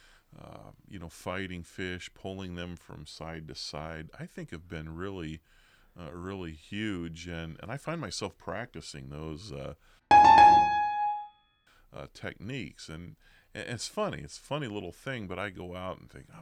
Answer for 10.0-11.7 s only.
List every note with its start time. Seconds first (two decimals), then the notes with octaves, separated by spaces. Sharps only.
10.11 G#5
10.24 A5
10.38 G#5